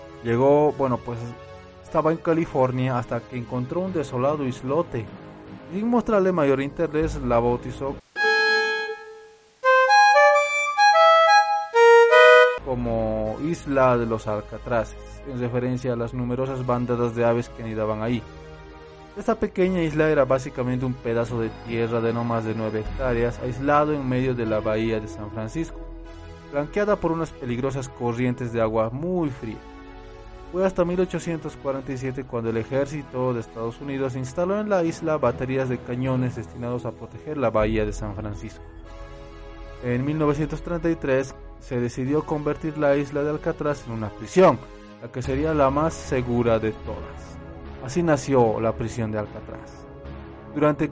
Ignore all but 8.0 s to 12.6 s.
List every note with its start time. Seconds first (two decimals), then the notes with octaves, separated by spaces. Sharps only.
8.17 A4 G#5
9.65 C5
9.89 G#5
10.15 D5
10.35 D6
10.78 G#5
10.94 E5
11.28 G#5
11.75 A#4
12.11 B4 D#5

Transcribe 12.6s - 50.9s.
como Isla de los Alcatraces, en referencia a las numerosas bandadas de aves que anidaban ahí. Esta pequeña isla era básicamente un pedazo de tierra de no más de 9 hectáreas, aislado en medio de la bahía de San Francisco flanqueada por unas peligrosas corrientes de agua muy fría. Fue hasta 1847 cuando el ejército de Estados Unidos instaló en la isla baterías de cañones destinados a proteger la bahía de San Francisco. En 1933 se decidió convertir la isla de Alcatraz en una prisión, la que sería la más segura de todas. Así nació la prisión de Alcatraz. Durante